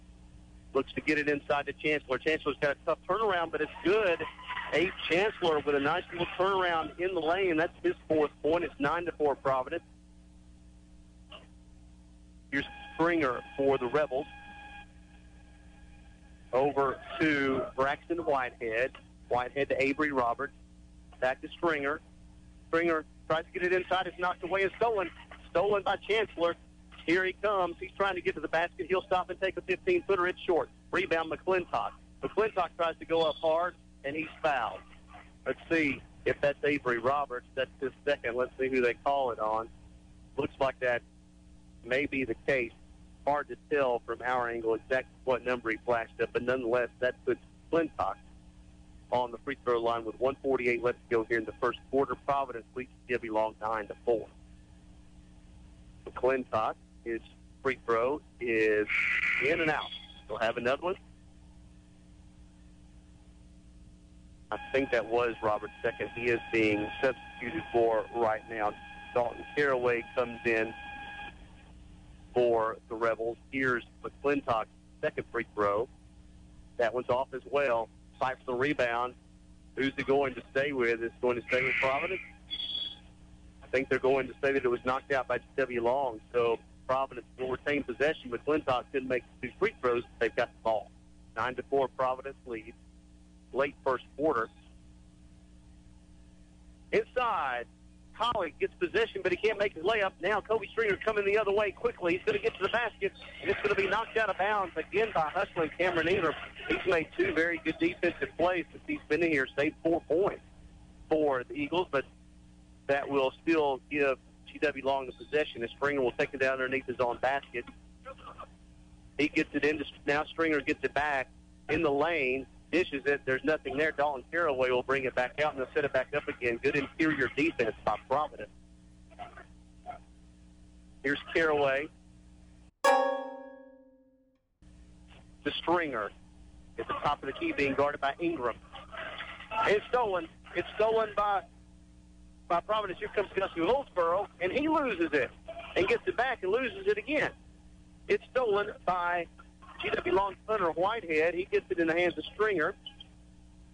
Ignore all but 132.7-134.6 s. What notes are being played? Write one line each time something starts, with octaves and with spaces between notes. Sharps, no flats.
C4 C#4 A#4 C#5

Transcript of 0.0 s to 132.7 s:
Looks to get it inside to Chancellor. Chancellor's got a tough turnaround, but it's good. Abe Chancellor with a nice little turnaround in the lane. That's his fourth point. It's 9 to 4 Providence. Here's Stringer for the Rebels. Over to Braxton Whitehead. Whitehead to Avery Roberts. Back to Stringer. Stringer tries to get it inside. It's knocked away and stolen. Stolen by Chancellor. Here he comes. He's trying to get to the basket. He'll stop and take a 15-footer. It's short. Rebound McClintock. McClintock tries to go up hard, and he's fouled. Let's see if that's Avery Roberts. That's his second. Let's see who they call it on. Looks like that may be the case. Hard to tell from our angle exactly what number he flashed up, but nonetheless, that puts McClintock on the free throw line with 148 left to go here in the first quarter. Providence leads GW Long 9 to 4. McClintock, his free throw is in and out. He'll have another one. I think that was Robert's second. He is being substituted for right now. Dalton Caraway comes in for the Rebels. Here's McClintock's second free throw. That one's off as well. Fight for the rebound. Who's he going to stay with? Is going to stay with Providence? I think they're going to say that it was knocked out by W. Long. So Providence will retain possession, but Clintock couldn't make two free throws. They've got the ball. Nine to four, Providence leads. Late first quarter. Inside, Colley gets possession, but he can't make his layup. Now Kobe Stringer coming the other way quickly. He's going to get to the basket, and it's going to be knocked out of bounds again by hustling Cameron Ingram. He's made two very good defensive plays since he's been in here, saved four points for the Eagles, but that will still give GW Long the possession. And Stringer will take it down underneath his own basket. He gets it into now. Stringer gets it back in the lane, dishes it. There's nothing there. Dalton Caraway will bring it back out and they'll set it back up again. Good interior defense by Providence. Here's Caraway